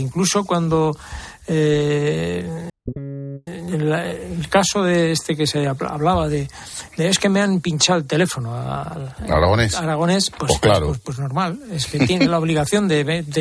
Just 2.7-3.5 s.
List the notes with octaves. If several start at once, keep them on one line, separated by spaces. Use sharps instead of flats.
B2
C#3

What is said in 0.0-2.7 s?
Incluso cuando eh,